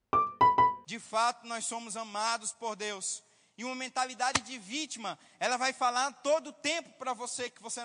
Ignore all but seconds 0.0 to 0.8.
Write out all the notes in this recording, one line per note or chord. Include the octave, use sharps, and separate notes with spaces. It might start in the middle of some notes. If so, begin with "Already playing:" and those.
D6
B5
B5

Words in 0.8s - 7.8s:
De fato, nós somos amados por Deus. E uma mentalidade de vítima, ela vai falar todo o tempo para você que você